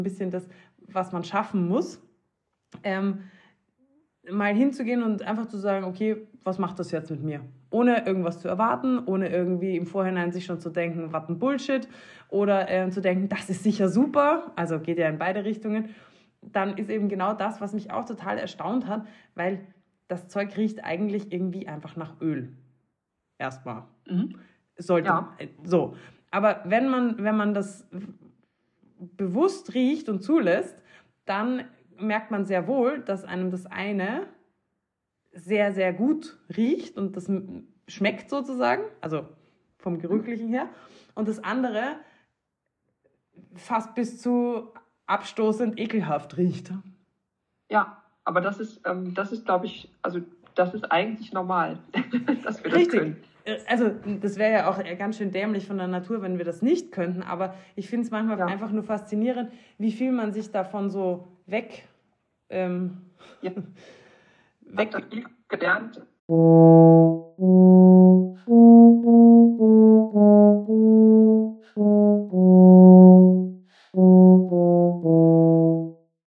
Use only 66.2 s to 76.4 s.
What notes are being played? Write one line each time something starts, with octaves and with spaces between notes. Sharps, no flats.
E3
F#3
A#3
A#3
A3
G#3
A3
G#3
F#3
F#3
F3
E3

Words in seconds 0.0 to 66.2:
bisschen das, was man schaffen muss, ähm, mal hinzugehen und einfach zu sagen, okay, was macht das jetzt mit mir? Ohne irgendwas zu erwarten, ohne irgendwie im Vorhinein sich schon zu denken, was ein Bullshit, oder äh, zu denken, das ist sicher super, also geht ja in beide Richtungen, dann ist eben genau das, was mich auch total erstaunt hat, weil das Zeug riecht eigentlich irgendwie einfach nach Öl erstmal. Mhm. Sollte ja. so. Aber wenn man, wenn man das bewusst riecht und zulässt, dann merkt man sehr wohl, dass einem das eine sehr, sehr gut riecht und das schmeckt sozusagen, also vom Gerüchlichen her, und das andere fast bis zu abstoßend ekelhaft riecht. Ja, aber das ist, ähm, das ist, glaube ich, also das ist eigentlich normal, dass wir das Richtig. können. Äh, also das wäre ja auch ganz schön dämlich von der Natur, wenn wir das nicht könnten. Aber ich finde es manchmal ja. einfach nur faszinierend, wie viel man sich davon so weg... Ähm, ja. weg ich habe viel gelernt